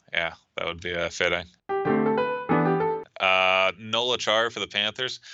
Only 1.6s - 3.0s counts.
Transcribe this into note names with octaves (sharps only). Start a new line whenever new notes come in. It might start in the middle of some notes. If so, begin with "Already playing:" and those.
G4
D3 A3 C4 G4
G4
A4
B4
E3 B3 D4 A4
G4
A4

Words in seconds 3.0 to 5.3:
Uh, Noel Acciari for the Panthers.